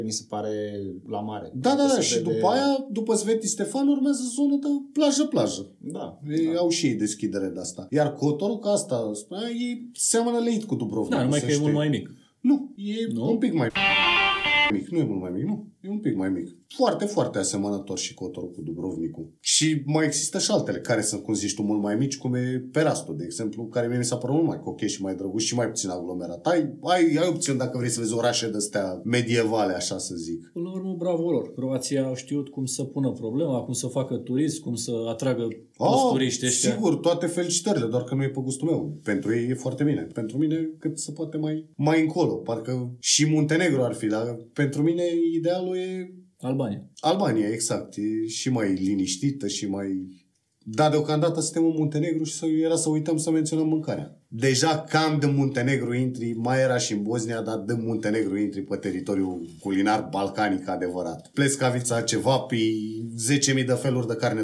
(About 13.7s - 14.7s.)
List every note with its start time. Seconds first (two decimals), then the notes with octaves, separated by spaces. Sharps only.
13.77 G3
13.90 D4
14.03 F4
14.16 G4
14.46 D4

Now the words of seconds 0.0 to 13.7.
mi se pare, la mare. Da, da, Adică da, se și vede- după aia, după Sveti Stefan, urmează zonă de plajă-plajă. Da, Ei da. au și ei deschidere de asta. Iar Cotorul, ca asta spunea, e seamănă leit cu Dubrovnik. Da, numai să că e știi. mult mai mic. Nu, e Nu? nu? un pic mai